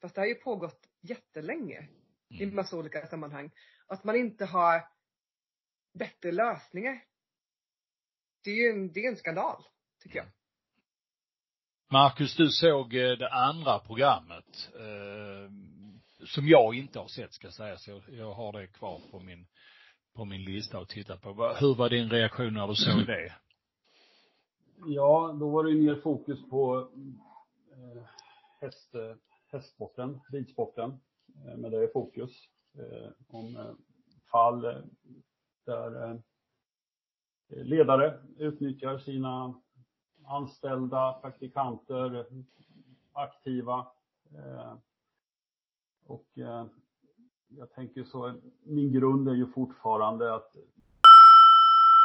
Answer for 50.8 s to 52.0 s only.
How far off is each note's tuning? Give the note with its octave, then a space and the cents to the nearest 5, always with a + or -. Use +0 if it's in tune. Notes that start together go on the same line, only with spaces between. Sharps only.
E6 +20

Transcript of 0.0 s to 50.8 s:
Fast det har ju pågått jättelänge. I Mm. massa olika sammanhang. Att man inte har bättre lösningar. Det är ju en, det är en skandal, tycker jag. Marcus, du såg eh, det andra programmet, eh, som jag inte har sett ska sägas. Jag, jag har det kvar på min, på min lista att titta på. Hur var din reaktion när du såg det? Ja, då var det ju mer fokus på eh, häst, hästsporten, ridsporten, eh, med det i fokus. Eh, om eh, fall eh, där eh, ledare utnyttjar sina anställda, praktikanter, aktiva. Och eh, jag tänker så, min grund är ju fortfarande att